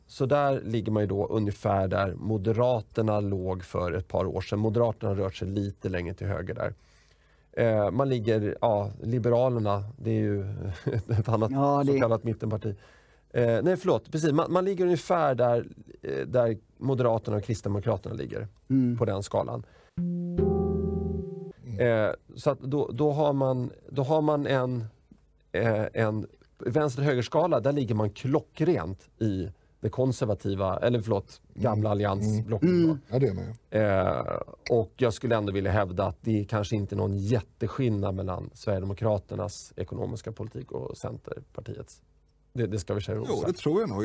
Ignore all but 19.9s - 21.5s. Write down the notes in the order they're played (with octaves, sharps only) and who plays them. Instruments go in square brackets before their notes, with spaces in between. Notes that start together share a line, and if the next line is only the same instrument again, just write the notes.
[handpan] F3
[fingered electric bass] E2 G#3 [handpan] D#3 F#4 G4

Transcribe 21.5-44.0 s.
Eh, så att då, då, har man, då har man en, eh, en vänster-högerskala, där ligger man klockrent i det konservativa, eller förlåt, gamla alliansblocket. då. Ja, det är ju. Eh, och jag skulle ändå vilja hävda att det är kanske inte någon jätteskillnad mellan Sverigedemokraternas ekonomiska politik och Centerpartiets. Det, det ska vi säga Jo, det tror jag nog.